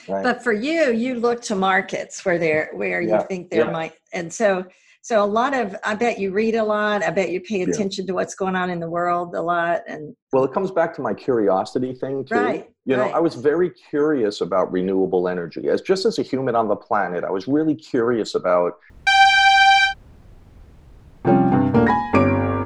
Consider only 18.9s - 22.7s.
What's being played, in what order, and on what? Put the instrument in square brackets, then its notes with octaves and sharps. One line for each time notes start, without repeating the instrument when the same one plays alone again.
[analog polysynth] G5
[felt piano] C3 F3 G3 C#4
G2 C3
D#1 A2 A#3 D4
G#5 B5 A#6
G1 C4 G4 C#5 D6 D7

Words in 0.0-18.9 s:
Right? But for you, you look to markets where there where you think there yeah. might, and so So a lot of, I bet you read a lot. I bet you pay attention yeah. to what's going on in the world a lot. And well, it comes back to my curiosity thing too. Right. You know, right. I was very curious about renewable energy. As just as a human on the planet, I was really curious about